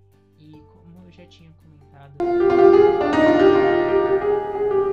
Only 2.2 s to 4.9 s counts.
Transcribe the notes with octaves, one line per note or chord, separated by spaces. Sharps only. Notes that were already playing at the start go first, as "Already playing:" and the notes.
Already playing: F4
G4
F4
G4
G#4
D4
D#4
F4
G4
F4
G4
G4
G#4
G#4
G4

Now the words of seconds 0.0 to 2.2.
E como eu já tinha comentado